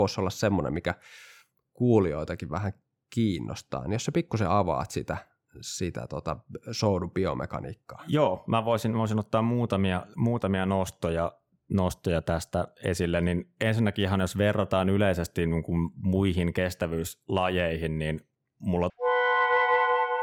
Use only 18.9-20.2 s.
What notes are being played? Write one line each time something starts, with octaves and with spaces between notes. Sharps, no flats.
B4 F#5 A5 C6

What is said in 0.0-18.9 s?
voisi olla semmoinen, mikä kuulijoitakin vähän kiinnostaa. Niin jos sä pikkusen avaat sitä, sitä tota, soudun biomekaniikkaa. Joo, mä voisin, voisin ottaa muutamia, muutamia nostoja, nostoja tästä esille, niin ensinnäkin ihan jos verrataan yleisesti niin kuin muihin kestävyyslajeihin, niin mulla